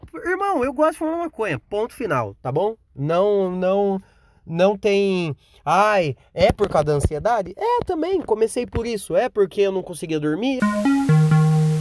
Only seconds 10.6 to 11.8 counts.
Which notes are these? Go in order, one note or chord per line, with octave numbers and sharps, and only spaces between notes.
G#3
C#4
D#3
D#3